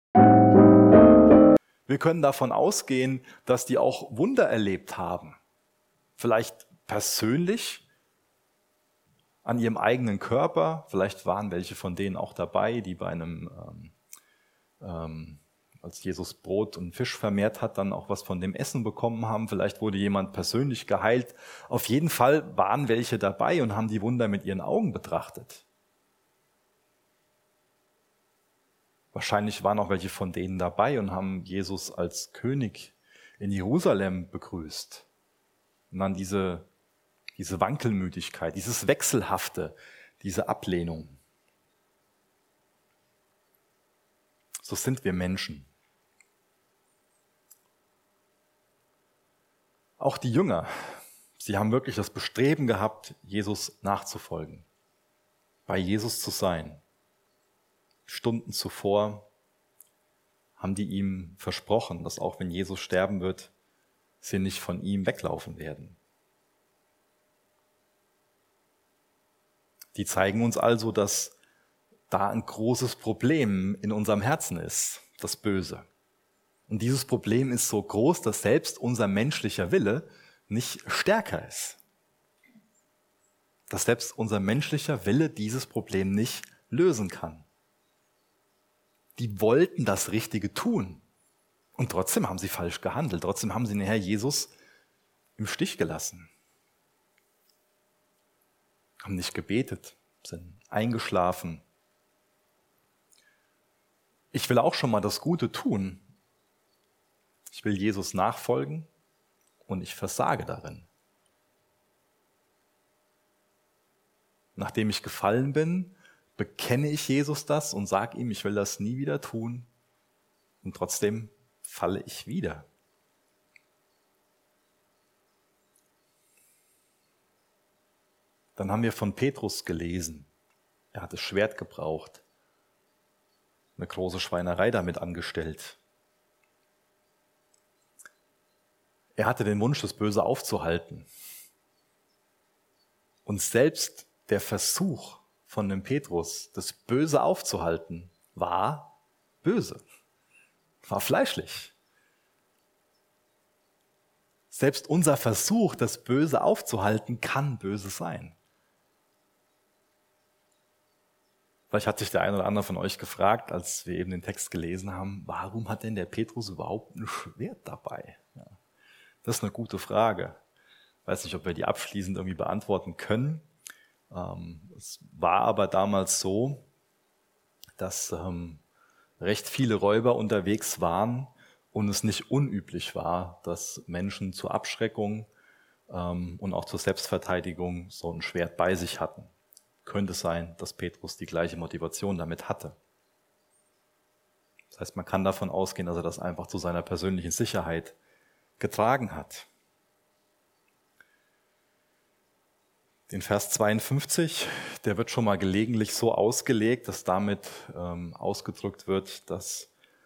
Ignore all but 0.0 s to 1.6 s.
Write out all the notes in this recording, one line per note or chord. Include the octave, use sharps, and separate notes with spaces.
A2 G3 C4 D#4 F#5
A2 G3 C4 D#4
D#2 D#3 A3 C4 D#4 D#5
D#3 A3 C4 D#4 D5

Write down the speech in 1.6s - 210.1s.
Wir können davon ausgehen, dass die auch Wunder erlebt haben. Vielleicht persönlich an ihrem eigenen Körper. Vielleicht waren welche von denen auch dabei, die bei einem ähm, ähm, als Jesus Brot und Fisch vermehrt hat, dann auch was von dem Essen bekommen haben. Vielleicht wurde jemand persönlich geheilt. Auf jeden Fall waren welche dabei und haben die Wunder mit ihren Augen betrachtet. Wahrscheinlich waren auch welche von denen dabei und haben Jesus als König in Jerusalem begrüßt. Und dann diese, diese Wankelmütigkeit, dieses Wechselhafte, diese Ablehnung. So sind wir Menschen. Auch die Jünger, sie haben wirklich das Bestreben gehabt, Jesus nachzufolgen, bei Jesus zu sein. Stunden zuvor haben die ihm versprochen, dass auch wenn Jesus sterben wird, sie nicht von ihm weglaufen werden. Die zeigen uns also, dass da ein großes Problem in unserem Herzen ist, das Böse. Und dieses Problem ist so groß, dass selbst unser menschlicher Wille nicht stärker ist. Dass selbst unser menschlicher Wille dieses Problem nicht lösen kann. Die wollten das Richtige tun. Und trotzdem haben sie falsch gehandelt. Trotzdem haben sie den Herr Jesus im Stich gelassen. Haben nicht gebetet, sind eingeschlafen. Ich will auch schon mal das Gute tun, ich will Jesus nachfolgen und ich versage darin. Nachdem ich gefallen bin, bekenne ich Jesus das und sage ihm, ich will das nie wieder tun. Und trotzdem falle ich wieder. Dann haben wir von Petrus gelesen. Er hat das Schwert gebraucht, eine große Schweinerei damit angestellt. Er hatte den Wunsch, das Böse aufzuhalten. Und selbst der Versuch von dem Petrus, das Böse aufzuhalten, war böse, war fleischlich. Selbst unser Versuch, das Böse aufzuhalten, kann böse sein. Vielleicht hat sich der eine oder andere von euch gefragt, als wir eben den Text gelesen haben, warum hat denn der Petrus überhaupt ein Schwert dabei? Ja, das ist eine gute Frage. Ich weiß nicht, ob wir die abschließend irgendwie beantworten können. Ähm, es war aber damals so, dass ähm, recht viele Räuber unterwegs waren und es nicht unüblich war, dass Menschen zur Abschreckung ähm, und auch zur Selbstverteidigung so ein Schwert bei sich hatten. Könnte sein, dass Petrus die gleiche Motivation damit hatte. Das heißt, man kann davon ausgehen, dass er das einfach zu seiner persönlichen Sicherheit getragen hat. Den Vers 52, der wird schon mal gelegentlich so ausgelegt, dass damit ähm, ausgedrückt wird, dass